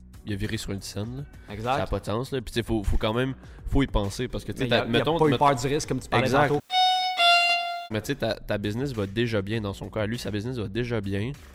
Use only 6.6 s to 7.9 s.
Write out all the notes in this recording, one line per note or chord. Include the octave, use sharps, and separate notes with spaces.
F#5
F5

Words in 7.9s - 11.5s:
mais tu sais, ta, ta business va déjà bien dans son cas. Lui, sa business va déjà bien.